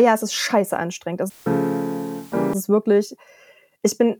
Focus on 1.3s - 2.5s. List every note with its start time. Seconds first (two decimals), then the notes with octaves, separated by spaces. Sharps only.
1.46 C#3 F3 A3
2.32 C#3 E3 G3 A#3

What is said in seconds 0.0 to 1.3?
ja, es ist scheiße anstrengend. Es